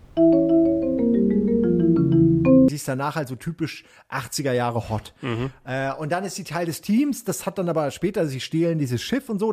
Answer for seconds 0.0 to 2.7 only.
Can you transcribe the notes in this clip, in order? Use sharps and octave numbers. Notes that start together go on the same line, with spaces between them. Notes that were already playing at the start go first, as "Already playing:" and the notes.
E3 E4 E5
C#4 C#5
F2 E4 E5
C#4 C#5
F3 C4 C5
A#3 A#4
F2 G3 G4
G#3 G#4
F2 A#3 A#4
F3 F4
F2 E3 E4
C#3 C#4
E2 E3 E4
C4 C5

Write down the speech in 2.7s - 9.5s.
Sie ist danach halt so typisch 80er Jahre hot. Äh, und dann ist sie Teil des Teams. Das hat dann aber später, sie stehlen dieses Schiff und so.